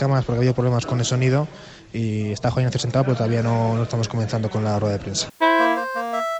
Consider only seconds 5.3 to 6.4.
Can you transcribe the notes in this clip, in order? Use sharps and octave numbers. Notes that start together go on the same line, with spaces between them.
E4 C5
A#3
C5
A#3
E5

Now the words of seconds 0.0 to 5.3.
cámaras porque ha habido problemas con el sonido y está Ignacio sentado, pero todavía no, estamos comenzando con la rueda de prensa.